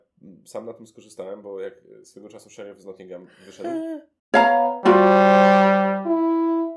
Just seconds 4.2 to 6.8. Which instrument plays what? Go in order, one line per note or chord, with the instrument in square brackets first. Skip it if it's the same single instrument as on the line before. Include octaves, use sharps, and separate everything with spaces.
[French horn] B3 [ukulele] C#5 F5 A#5
[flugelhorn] G3 [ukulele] F4 F#4 D5 [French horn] C5
[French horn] E4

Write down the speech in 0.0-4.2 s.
mm, sam na tym skorzystałem, bo jak swego czasu Sheriff z Nottingham wyszedł,